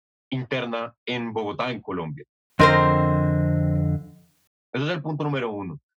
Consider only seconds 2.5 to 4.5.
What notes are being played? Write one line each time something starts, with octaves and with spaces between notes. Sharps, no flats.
F2 D3 C4 A#4 C5 D#5